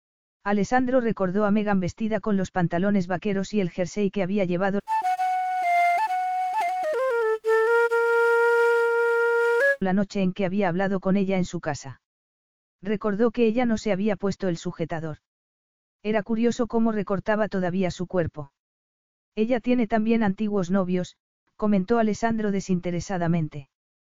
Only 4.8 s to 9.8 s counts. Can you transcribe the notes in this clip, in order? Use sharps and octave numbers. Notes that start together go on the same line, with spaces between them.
A5
F#5
F#5
F5
A5
F#5
A5
F5
F#5
D#5
A#4
C5
A#4
A4
A4
A#4
A#4
C#5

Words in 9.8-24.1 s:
la noche en que había hablado con ella en su casa. Recordó que ella no se había puesto el sujetador. Era curioso cómo recortaba todavía su cuerpo. Ella tiene también antiguos novios, comentó Alessandro desinteresadamente.